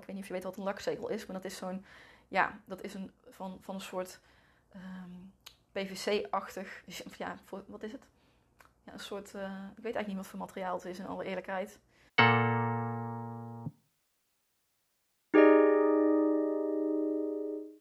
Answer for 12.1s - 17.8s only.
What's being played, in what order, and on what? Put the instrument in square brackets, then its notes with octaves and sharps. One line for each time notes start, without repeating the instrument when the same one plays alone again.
[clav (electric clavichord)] A#2 A#3 A4 F#5
[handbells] D#4 G4 G#4 D5 D#5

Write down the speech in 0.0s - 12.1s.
Ik weet niet of je weet wat een lakzegel is, maar dat is zo'n, ja, dat is een, van, van een soort ehm, PVC-achtig, ja, wat is het? Ja, een soort, uh, ik weet eigenlijk niet wat voor materiaal het is in alle eerlijkheid.